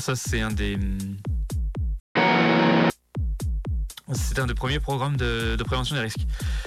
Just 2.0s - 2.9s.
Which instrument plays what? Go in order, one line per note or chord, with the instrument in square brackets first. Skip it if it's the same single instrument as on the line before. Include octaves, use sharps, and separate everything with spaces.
[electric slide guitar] E3 F#3 A#3 E4 F#5 A#5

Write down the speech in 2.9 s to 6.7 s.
C'est un des premiers programmes de, prévention des risques.